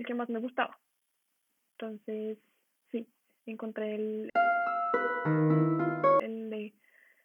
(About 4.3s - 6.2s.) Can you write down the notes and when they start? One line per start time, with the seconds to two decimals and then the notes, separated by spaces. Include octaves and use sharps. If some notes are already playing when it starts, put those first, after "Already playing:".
4.35 F5
4.66 E6
4.94 B4
5.25 D#3
5.50 E4
5.79 F4
6.03 C#5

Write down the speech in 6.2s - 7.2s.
el de